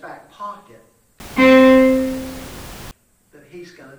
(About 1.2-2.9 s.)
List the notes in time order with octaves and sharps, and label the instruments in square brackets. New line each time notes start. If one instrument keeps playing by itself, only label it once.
[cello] C4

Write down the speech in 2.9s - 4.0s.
that he's going